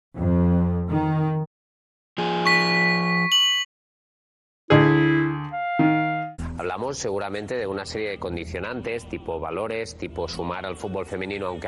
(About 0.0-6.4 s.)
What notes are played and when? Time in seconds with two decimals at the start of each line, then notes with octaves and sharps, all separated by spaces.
0.17 F2
0.89 D#3
2.18 F3 G#4
2.46 C#6 B6
3.32 F#7
4.70 D2 E4 G#4
5.52 F5
5.79 D#3